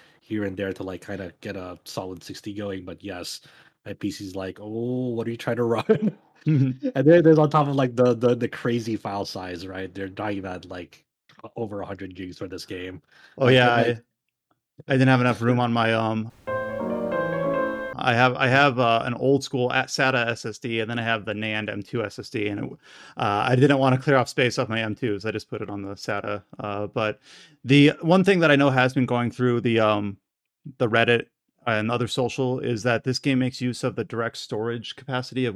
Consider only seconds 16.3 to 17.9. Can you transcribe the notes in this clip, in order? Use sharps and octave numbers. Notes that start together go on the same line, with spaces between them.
A2 C5
C#5
F#3 A#3 D#4
D5
E3 C5
C#5
A3 C#4 E4
C5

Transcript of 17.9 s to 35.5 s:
I have I have uh, an old school SATA SSD, and then I have the NAND M2 SSD, and it, uh, I didn't want to clear off space off my M2s. So I just put it on the SATA. Uh, but the one thing that I know has been going through the um the Reddit and other social is that this game makes use of the direct storage capacity of